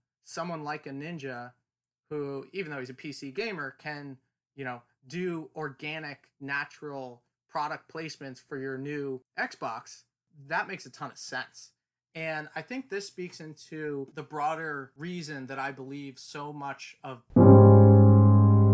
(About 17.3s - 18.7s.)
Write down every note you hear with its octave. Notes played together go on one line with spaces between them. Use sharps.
G#2 G3 C#4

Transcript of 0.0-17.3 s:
someone like a ninja who even though he's a pc gamer can you know do organic natural product placements for your new xbox that makes a ton of sense and I think this speaks into the broader reason that I believe so much of